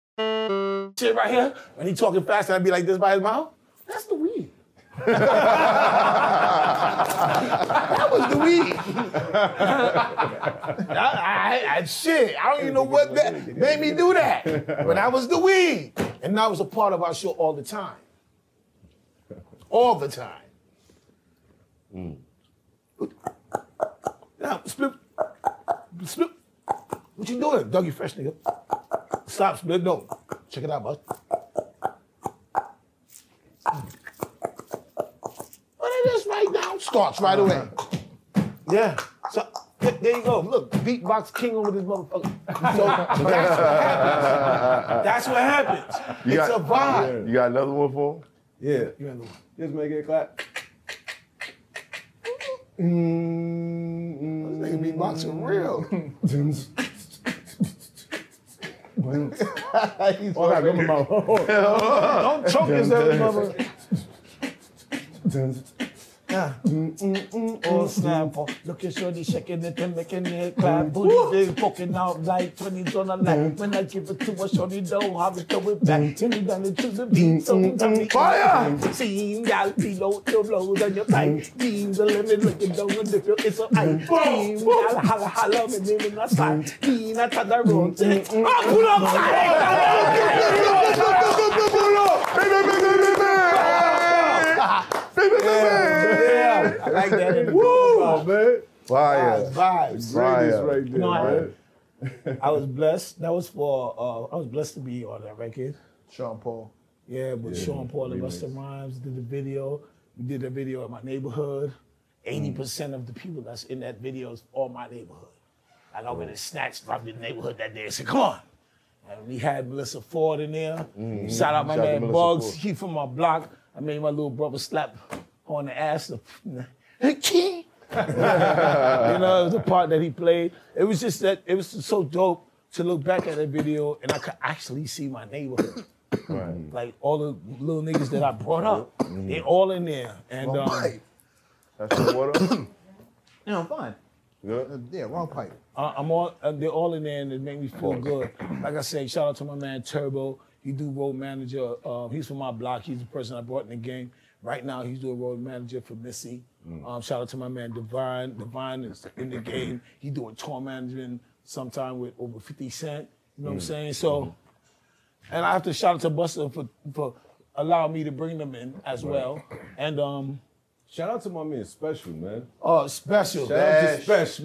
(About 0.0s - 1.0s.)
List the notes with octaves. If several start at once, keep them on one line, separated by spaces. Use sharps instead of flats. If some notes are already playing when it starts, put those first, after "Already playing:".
A3
G3